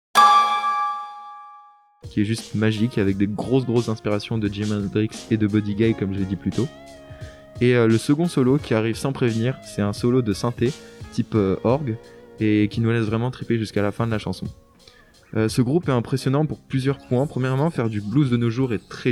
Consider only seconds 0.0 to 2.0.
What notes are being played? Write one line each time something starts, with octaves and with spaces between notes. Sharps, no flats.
G#5 D6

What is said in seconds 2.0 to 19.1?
qui est juste magique avec des grosses grosses inspirations de Jimi Hendrix et de Buddy Guy comme je l'ai dit plus tôt. Et euh, le second solo qui arrive sans prévenir, c'est un solo de synthé type euh, orgue et qui nous laisse vraiment triper jusqu'à la fin de la chanson. Euh, ce groupe est impressionnant pour plusieurs points. Premièrement, faire du blues de nos jours est très